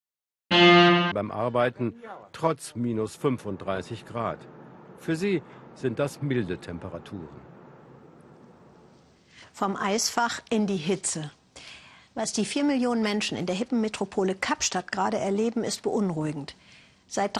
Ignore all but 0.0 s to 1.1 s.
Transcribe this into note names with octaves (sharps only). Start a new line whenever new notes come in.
F3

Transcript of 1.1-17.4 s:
beim Arbeiten, trotz minus 35 Grad. Für sie sind das milde Temperaturen. Vom Eisfach in die Hitze. Was die vier Millionen Menschen in der hippen Metropole Kapstadt gerade erleben, ist beunruhigend. Seit